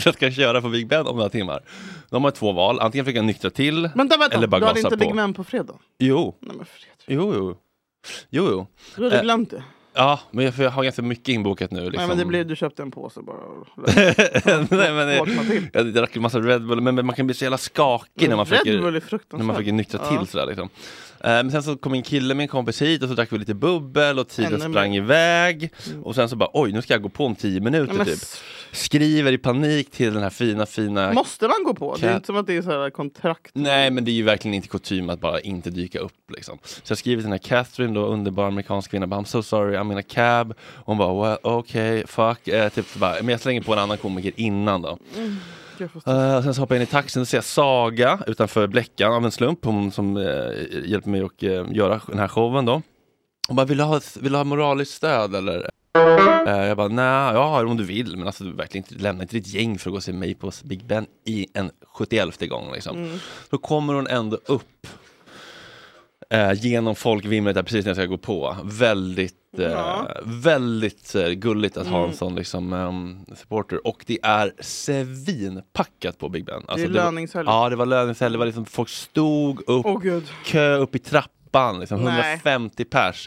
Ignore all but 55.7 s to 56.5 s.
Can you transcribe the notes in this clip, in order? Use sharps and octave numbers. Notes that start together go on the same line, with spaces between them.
E3
E3
G3
E4